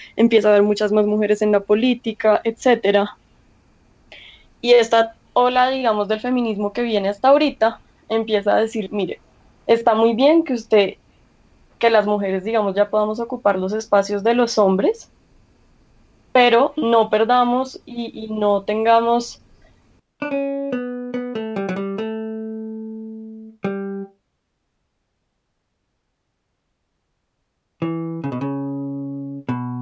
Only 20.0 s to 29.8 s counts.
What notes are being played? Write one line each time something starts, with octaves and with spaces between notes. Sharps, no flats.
D4
C#4
B3
B3
A3
G3
F#3
G3
A3
G3
E3
C#3
B2
C#3
B2